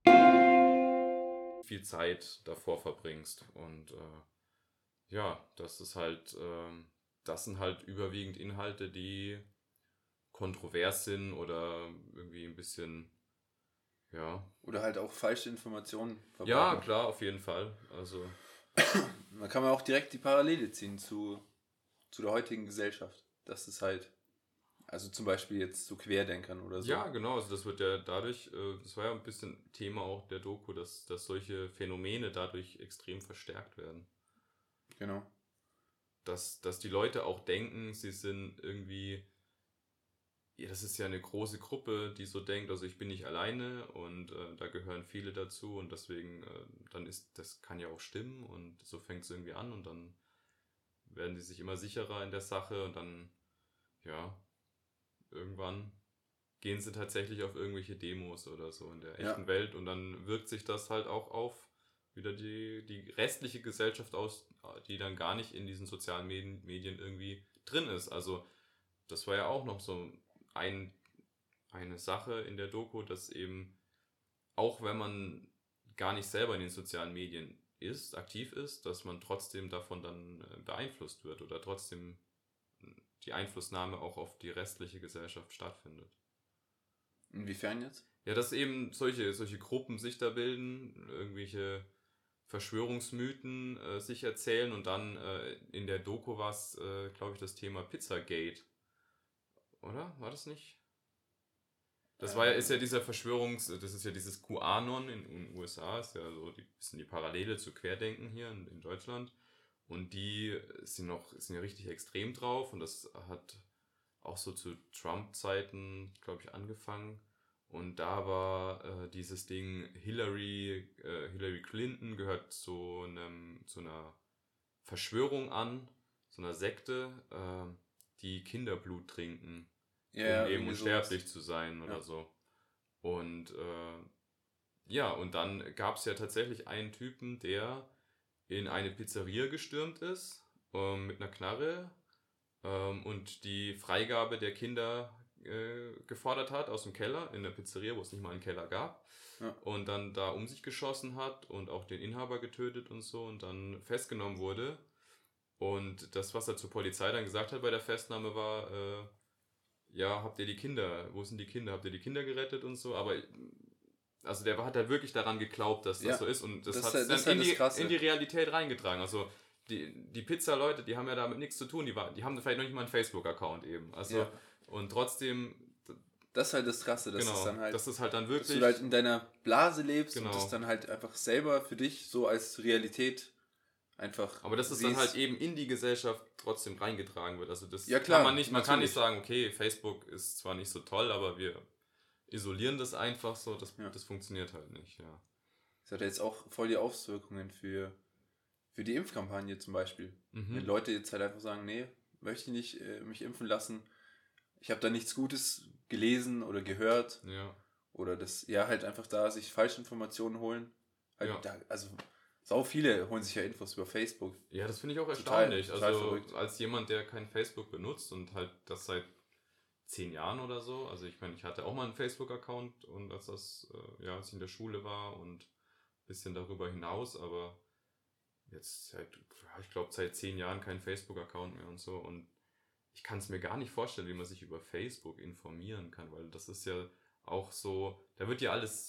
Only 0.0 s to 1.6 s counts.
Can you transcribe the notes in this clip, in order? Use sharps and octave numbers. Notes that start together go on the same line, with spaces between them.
C4 F4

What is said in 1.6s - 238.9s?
viel Zeit davor verbringst. Und äh, ja, das ist halt, äh, das sind halt überwiegend Inhalte, die kontrovers sind oder irgendwie ein bisschen, ja. Oder halt auch falsche Informationen verbreiten. Ja, klar, auf jeden Fall. Also. Da kann man auch direkt die Parallele ziehen zu, zu der heutigen Gesellschaft. Das ist halt also zum Beispiel jetzt zu Querdenkern oder so. Ja, genau. Also das wird ja dadurch, äh, das war ja ein bisschen Thema auch der Doku, dass, dass solche Phänomene dadurch extrem verstärkt werden. Genau. Dass, dass die Leute auch denken, sie sind irgendwie, ja, das ist ja eine große Gruppe, die so denkt, also ich bin nicht alleine und äh, da gehören viele dazu und deswegen, äh, dann ist, das kann ja auch stimmen und so fängt es irgendwie an und dann werden die sich immer sicherer in der Sache und dann, ja, irgendwann gehen sie tatsächlich auf irgendwelche Demos oder so in der echten ja. Welt und dann wirkt sich das halt auch auf wieder die, die restliche Gesellschaft aus, die dann gar nicht in diesen sozialen Medien, Medien irgendwie drin ist. Also das war ja auch noch so ein, eine Sache in der Doku, dass eben auch wenn man gar nicht selber in den sozialen Medien ist, aktiv ist, dass man trotzdem davon dann äh, beeinflusst wird oder trotzdem die Einflussnahme auch auf die restliche Gesellschaft stattfindet. Inwiefern jetzt? Ja, dass eben solche, solche Gruppen sich da bilden, irgendwelche Verschwörungsmythen äh, sich erzählen und dann äh, in der Doku war es, äh, glaube ich, das Thema Pizzagate. Oder? War das nicht? Das war ja, ist ja dieser Verschwörungs-, das ist ja dieses QAnon in den USA, ist ja so die bisschen die Parallele zu Querdenken hier in, in Deutschland. Und die sind noch, sind ja richtig extrem drauf und das hat auch so zu Trump-Zeiten, glaube ich, angefangen. Und da war äh, dieses Ding, Hillary, äh, Hillary Clinton gehört zu einem, zu einer Verschwörung an, so einer Sekte, äh, die Kinderblut trinken, ja, um eben unsterblich sowas. zu sein oder ja. so. Und äh, ja, und dann gab es ja tatsächlich einen Typen, der in eine Pizzeria gestürmt ist ähm, mit einer Knarre ähm, und die Freigabe der Kinder äh, gefordert hat aus dem Keller in der Pizzeria, wo es nicht mal einen Keller gab. Ja. Und dann da um sich geschossen hat und auch den Inhaber getötet und so und dann festgenommen wurde. Und das, was er zur Polizei dann gesagt hat bei der Festnahme, war, äh, ja, habt ihr die Kinder, wo sind die Kinder? Habt ihr die Kinder gerettet und so? Aber also der hat da wirklich daran geglaubt, dass das ja, so ist und das, das hat es dann in die, in die Realität reingetragen. Also die, die Pizza-Leute, die haben ja damit nichts zu tun, die, war, die haben vielleicht noch nicht mal einen Facebook-Account eben. Also ja. und trotzdem. Das ist halt das Krasse, dass genau, es dann halt, das ist halt dann wirklich, dass du halt in deiner Blase lebst genau. und das dann halt einfach selber für dich so als Realität einfach. Aber dass es dann halt eben in die Gesellschaft trotzdem reingetragen wird. Also das ja, klar, kann man nicht, man natürlich. kann nicht sagen, okay, Facebook ist zwar nicht so toll, aber wir isolieren das einfach so, das, ja. das funktioniert halt nicht, ja. Das hat jetzt auch voll die Auswirkungen für, für die Impfkampagne zum Beispiel. Mhm. Wenn Leute jetzt halt einfach sagen, nee, möchte ich nicht äh, mich impfen lassen, ich habe da nichts Gutes gelesen oder gehört. Ja. Oder das, ja, halt einfach da sich falsche Informationen holen. Halt ja. da, also sau viele holen sich ja Infos über Facebook. Ja, das finde ich auch erstaunlich. Total, total also verrückt. als jemand, der kein Facebook benutzt und halt das seit zehn Jahren oder so. Also ich meine, ich hatte auch mal einen Facebook-Account und als das, äh, ja, als ich in der Schule war und ein bisschen darüber hinaus, aber jetzt seit, ich glaube, seit zehn Jahren kein Facebook-Account mehr und so. Und ich kann es mir gar nicht vorstellen, wie man sich über Facebook informieren kann, weil das ist ja auch so, da wird ja alles